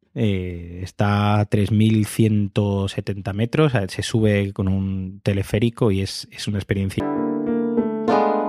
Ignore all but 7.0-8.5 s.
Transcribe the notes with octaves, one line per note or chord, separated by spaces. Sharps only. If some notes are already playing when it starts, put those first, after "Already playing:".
Already playing: D3 G3 B3 E4
A#3
A#3
A3
G#3 A3 B3 D4 F4